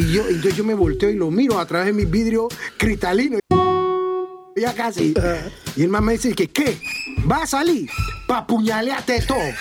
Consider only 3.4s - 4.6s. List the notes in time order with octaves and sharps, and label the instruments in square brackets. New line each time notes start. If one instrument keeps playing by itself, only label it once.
[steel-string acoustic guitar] F#4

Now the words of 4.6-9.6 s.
ya casi. Y el man me dice que, ¿qué? ¿Va a salir? Pa' puñalearte todo.